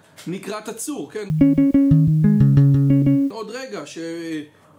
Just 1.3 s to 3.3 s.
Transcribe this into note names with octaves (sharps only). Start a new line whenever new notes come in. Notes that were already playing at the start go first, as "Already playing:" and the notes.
Already playing: D#3
C#4
C#4
C#4
D#3
D#3
G#3
C#3
C#3
C#3
C#4
C#4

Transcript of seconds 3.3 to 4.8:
עוד רגע ש...